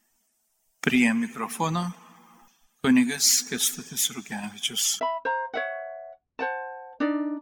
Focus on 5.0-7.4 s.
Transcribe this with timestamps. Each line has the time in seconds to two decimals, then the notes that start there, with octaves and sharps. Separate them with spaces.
5.01 E5 B5
5.25 C5 F5 A#5
5.54 C#5 E5 F#5
6.39 C5 F#5 A5
7.00 D4 D#4 D5